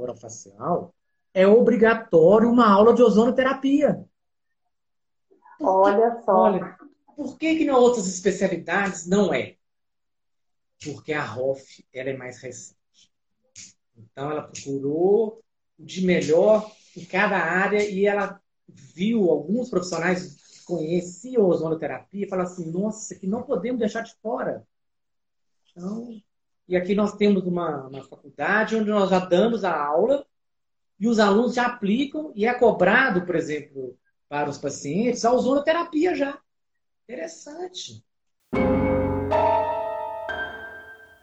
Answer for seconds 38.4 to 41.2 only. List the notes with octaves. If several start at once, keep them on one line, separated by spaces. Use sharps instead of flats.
F#1 C2 G#4 C5 C#7
D#5 E5 A5 A#5
G6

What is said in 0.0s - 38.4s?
orofacial, é obrigatório uma aula de ozonoterapia. Olha só. Olha, por que, que em outras especialidades não é? Porque a ROF ela é mais recente. Então, ela procurou o de melhor em cada área e ela viu alguns profissionais que conheciam a ozonoterapia e falaram assim, nossa, que não podemos deixar de fora. Então, e aqui nós temos uma, uma faculdade onde nós já damos a aula e os alunos já aplicam e é cobrado, por exemplo, para os pacientes a ozonoterapia já. Interessante.